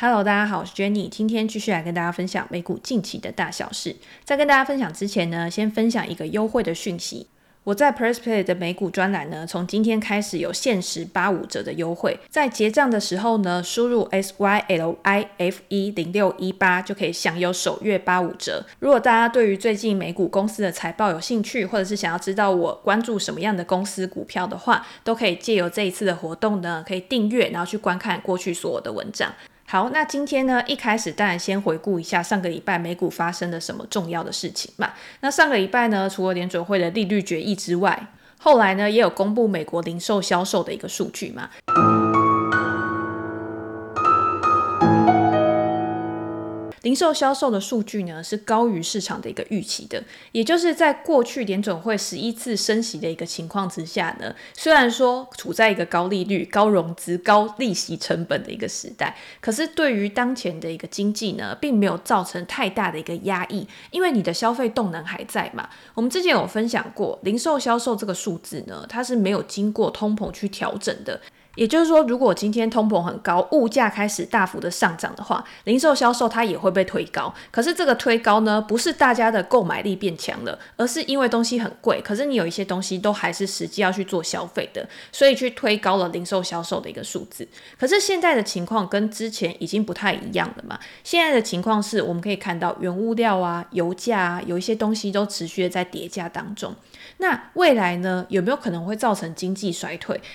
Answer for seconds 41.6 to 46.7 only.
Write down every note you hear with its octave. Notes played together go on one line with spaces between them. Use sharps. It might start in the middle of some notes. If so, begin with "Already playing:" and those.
E6
A2 E3 D#6
C#6
F#6
D#6
E6
D#6
A2 E3 G#5
F#5
D#5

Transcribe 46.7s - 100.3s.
零售销售的数据呢，是高于市场的一个预期的。也就是在过去联准会十一次升息的一个情况之下呢，虽然说处在一个高利率、高融资、高利息成本的一个时代，可是对于当前的一个经济呢，并没有造成太大的一个压抑，因为你的消费动能还在嘛。我们之前有分享过，零售销售这个数字呢，它是没有经过通膨去调整的。也就是说，如果今天通膨很高，物价开始大幅的上涨的话，零售销售它也会被推高。可是这个推高呢，不是大家的购买力变强了，而是因为东西很贵，可是你有一些东西都还是实际要去做消费的，所以去推高了零售销售的一个数字。可是现在的情况跟之前已经不太一样了嘛。现在的情况是我们可以看到原物料啊、油价啊，有一些东西都持续的在叠加当中。那未来呢，有没有可能会造成经济衰退？